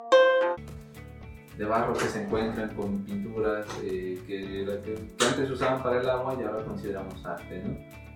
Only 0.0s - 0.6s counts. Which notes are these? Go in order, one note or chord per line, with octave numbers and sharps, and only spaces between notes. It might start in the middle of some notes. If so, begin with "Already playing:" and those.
Already playing: A#3
C5
C3 F3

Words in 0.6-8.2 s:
de, barro que se encuentran con pinturas que, que, antes usaban para el agua y ahora consideramos arte.